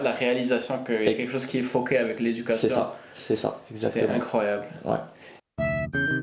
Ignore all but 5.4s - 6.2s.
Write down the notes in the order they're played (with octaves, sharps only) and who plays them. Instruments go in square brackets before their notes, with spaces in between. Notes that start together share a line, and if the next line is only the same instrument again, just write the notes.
[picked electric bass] F1 D2 [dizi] E5
[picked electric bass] E2 C#3 [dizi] G6
[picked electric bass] C3 D#3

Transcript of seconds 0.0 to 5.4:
la réalisation qu'il y a quelque chose qui est foqué avec l'éducation. C'est ça, c'est ça, C'est exactement. incroyable. Ouais.